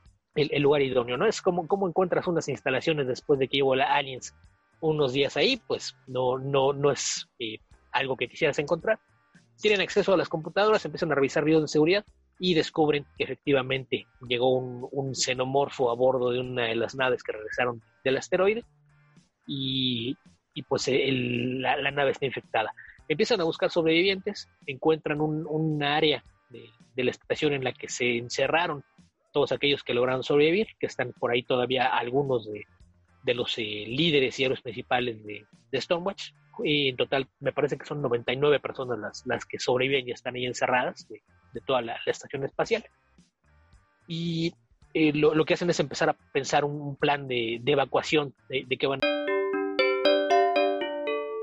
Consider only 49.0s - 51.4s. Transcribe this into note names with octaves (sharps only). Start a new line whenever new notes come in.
D4 D5
G4
D4
G4 C5
D4 D5
G4 F5
D4 D5
F4
A4